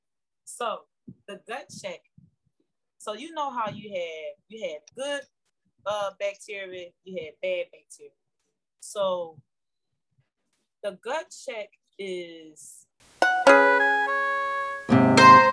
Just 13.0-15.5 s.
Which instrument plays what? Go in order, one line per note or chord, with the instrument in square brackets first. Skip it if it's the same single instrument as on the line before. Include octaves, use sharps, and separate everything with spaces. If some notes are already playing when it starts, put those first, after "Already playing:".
[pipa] F#5
[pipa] C#4 G#4 [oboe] B4
[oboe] G#5
C#5
[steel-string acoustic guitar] D#2 G#2 C3
[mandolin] C5 [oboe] A#5